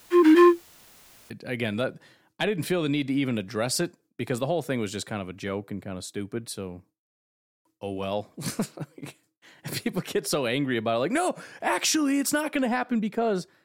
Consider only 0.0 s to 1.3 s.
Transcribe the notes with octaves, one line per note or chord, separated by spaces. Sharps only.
F4
D#4
F4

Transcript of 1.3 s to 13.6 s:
again, that I didn't feel the need to even address it because the whole thing was just kind of a joke and kind of stupid, so oh well. people get so angry about it like, "No, actually it's not going to happen because